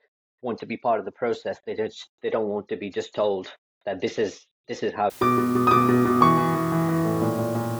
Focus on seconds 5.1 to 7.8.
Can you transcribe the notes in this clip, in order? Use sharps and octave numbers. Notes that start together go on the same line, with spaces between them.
B2 D6
B2
B2
D#6
B2 D6
B2
B2
E3 C#6
E3
E3
E3
E3
A2
A#2
A#2
A#2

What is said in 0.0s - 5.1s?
want to be part of the process. They just they don't want to be just told that this is this is how